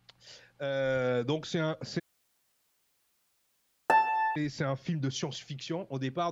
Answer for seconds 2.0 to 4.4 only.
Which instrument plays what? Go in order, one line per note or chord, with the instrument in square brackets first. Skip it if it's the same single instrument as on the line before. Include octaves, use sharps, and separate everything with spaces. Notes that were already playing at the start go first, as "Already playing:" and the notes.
[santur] A5